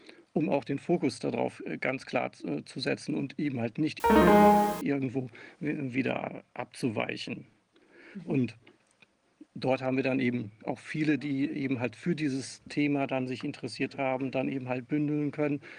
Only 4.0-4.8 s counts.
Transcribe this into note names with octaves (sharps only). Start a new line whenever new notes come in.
A#4
A3
D#4
F3
G#3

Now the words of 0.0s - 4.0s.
um auch den Fokus darauf äh, ganz klar äh, zu setzen und eben halt nicht